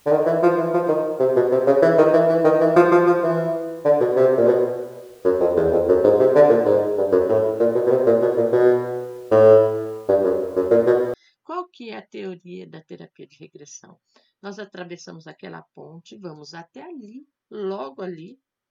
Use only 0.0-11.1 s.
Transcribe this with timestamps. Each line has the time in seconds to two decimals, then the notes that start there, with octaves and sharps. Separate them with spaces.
0.06 D3
0.11 D#3
0.26 E3
0.43 F3
0.57 E3
0.74 F3
0.88 D#3
1.19 C3
1.36 B2
1.52 C3
1.67 C#3
1.82 E3
1.98 D#3
2.13 E3
2.29 E3
2.44 D#3
2.60 E3
2.76 F3
2.92 F3
3.07 F3
3.23 E3
3.85 D3
4.01 B2
4.16 C3
4.37 A#2
4.47 B2
5.25 F#2
5.40 F2
5.57 E2
5.72 F2
5.88 F#2
6.04 G#2
6.20 C3
6.35 D3
6.50 A#2
6.66 G#2
6.98 G2
7.12 F#2
7.29 A2
7.60 A#2
7.75 B2
7.86 B2
7.90 C3
8.07 A#2
8.21 B2
8.37 A#2
8.53 B2
9.31 A2
10.09 G2
10.24 F#2
10.56 F#2
10.71 A#2
10.87 B2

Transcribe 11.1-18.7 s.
Qual que é a teoria da terapia de regressão? Nós atravessamos aquela ponte, vamos até ali, logo ali,